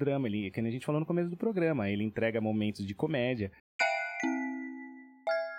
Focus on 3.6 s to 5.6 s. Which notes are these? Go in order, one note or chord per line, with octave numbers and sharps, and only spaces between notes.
E5 F5 G5 F#6 C7 D7
C4 B6
E5 F6 G#6